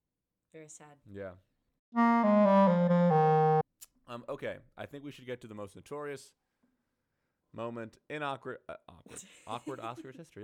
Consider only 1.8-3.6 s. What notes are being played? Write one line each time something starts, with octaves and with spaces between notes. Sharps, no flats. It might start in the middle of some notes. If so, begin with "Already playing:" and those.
A#3
G#3
G3
F3
F3
D#3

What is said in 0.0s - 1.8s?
Very sad. Yeah.